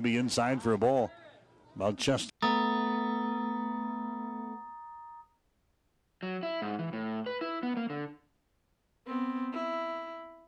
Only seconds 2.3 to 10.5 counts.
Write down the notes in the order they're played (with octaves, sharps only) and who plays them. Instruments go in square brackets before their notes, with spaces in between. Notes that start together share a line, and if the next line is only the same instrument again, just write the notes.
[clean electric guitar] A3 B3 [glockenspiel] A#5 D#6 A6
[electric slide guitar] F#3
E4
G#2
E3
A2
B4
E4
B3
A#3
D3
[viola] B3 C4
E4